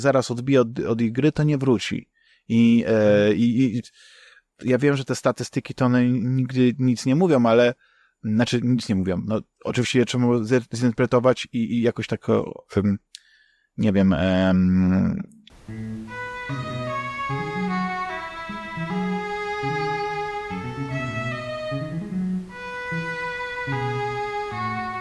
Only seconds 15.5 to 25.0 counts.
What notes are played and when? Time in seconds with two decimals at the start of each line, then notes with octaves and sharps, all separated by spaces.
15.69 A2
16.09 B4
16.49 C#3 D#5
16.56 B2
16.63 A2
16.70 B2
16.89 C#5
17.29 C#3 G#4
17.39 E3
17.43 D#3
17.56 F#3
17.69 F#4
18.09 E4
18.49 G#3
18.77 E3
18.90 F#3 G#4
19.63 C#3
19.70 D#3
20.50 F#2 A4
20.64 B2
20.77 C#3
20.91 C#3 E5
20.99 B2
21.08 A2
21.16 B2
21.31 D#5
21.71 C#3
21.81 D#3
21.92 E3
22.01 G#3
22.12 F#3
22.52 B4
22.92 E3
23.67 C#3
23.72 B2 G#4
24.52 A2 F#4